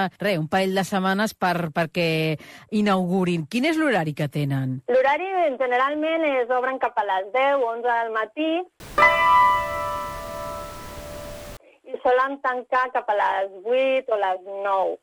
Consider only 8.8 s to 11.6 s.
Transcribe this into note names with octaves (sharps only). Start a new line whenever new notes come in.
D5 E5 B5